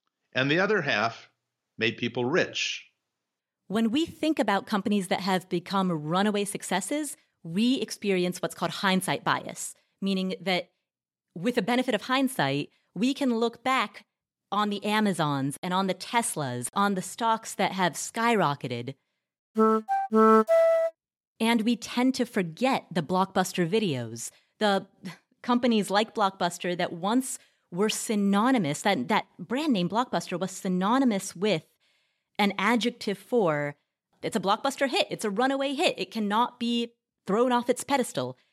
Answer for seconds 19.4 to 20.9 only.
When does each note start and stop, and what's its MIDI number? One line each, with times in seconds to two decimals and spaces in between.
19.56 19.76 57
19.89 20.05 79
20.11 20.41 57
20.48 20.86 76